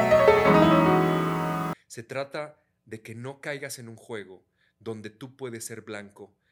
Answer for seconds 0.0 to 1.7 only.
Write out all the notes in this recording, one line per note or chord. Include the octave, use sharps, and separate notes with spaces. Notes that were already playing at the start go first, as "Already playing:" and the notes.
Already playing: B2 F#3 A3 E5
D#5
C#5
A4
G#4
F#2 E3 G#3 B3 C#4
D#4
E4
C#4
D#4
F#4